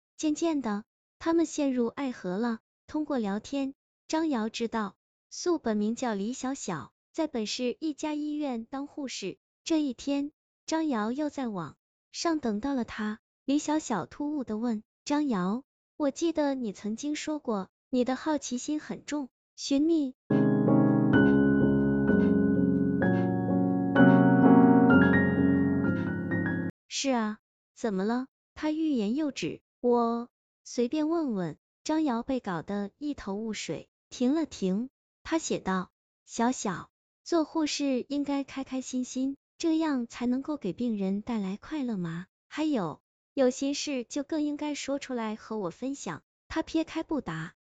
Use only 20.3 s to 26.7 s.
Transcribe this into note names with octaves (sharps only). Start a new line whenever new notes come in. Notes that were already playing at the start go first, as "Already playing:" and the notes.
Already playing: C3 D#3 G#3 C#4 G#6
C3 D#3 G#3 C#4
C#2 C#3 G#3 F#6
C#2 C#3 G#3
F#2 C#3 G#3 C4 F#6
F#2 C#3 G#3 C4
A#2 F#3 C#4 G#6
A#2 F#3 C#4
C3 F#3 A#3 C#4 F#6
C3 F#3 A#3 C#4
F#2 C#3 G#3 C#4 F6
G#6
A#6
F#2 C#3 G#3 C#4
G#2 F3 C4 F6
F#6
G#2 F3 C4 A#6
G#6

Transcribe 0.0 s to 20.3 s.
渐渐的，他们陷入爱河了。通过聊天，张瑶知道素本名叫李小小，在本市一家医院当护士。这一天，张瑶又在网上等到了他。李小小突兀的问张瑶：“我记得你曾经说过，你的好奇心很重。”寻觅